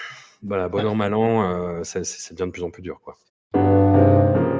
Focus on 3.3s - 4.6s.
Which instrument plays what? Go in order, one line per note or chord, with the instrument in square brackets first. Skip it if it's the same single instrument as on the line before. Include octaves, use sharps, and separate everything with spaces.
[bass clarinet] G2 [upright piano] D3 F#3 B3 D4 G4
[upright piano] C3 D#3 G#3 C4
C#3 F3 A#3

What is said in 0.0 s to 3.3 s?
voilà, bon an mal an, euh, c'est bien de plus en plus dur, quoi.